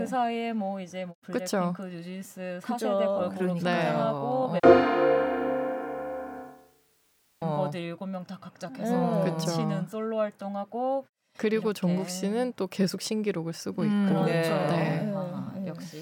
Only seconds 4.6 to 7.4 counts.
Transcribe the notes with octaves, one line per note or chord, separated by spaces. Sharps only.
D2 C4 F4 A#4 D#6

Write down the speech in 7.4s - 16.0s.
멤버들 7명 다 각자 계속 치는 솔로 활동하고 그리고 이렇게. 종국 씨는 또 계속 신기록을 쓰고 음, 있고. 그렇죠. 네. 아, 역시.